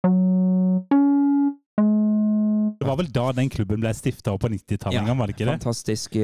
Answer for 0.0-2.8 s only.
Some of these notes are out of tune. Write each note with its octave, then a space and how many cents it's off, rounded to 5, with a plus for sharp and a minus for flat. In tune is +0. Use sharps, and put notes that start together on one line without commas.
F#3 +0
C#4 +30
G#3 +40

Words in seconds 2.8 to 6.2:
det var vel da den klubben ble stifta på 90-tallet Ja, var det ikke det? Fantastisk,